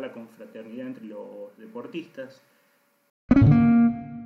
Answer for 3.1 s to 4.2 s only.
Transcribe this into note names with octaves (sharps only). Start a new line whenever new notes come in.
B3
C#4
A2
D3
A#3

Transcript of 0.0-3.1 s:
la confraternidad entre los deportistas,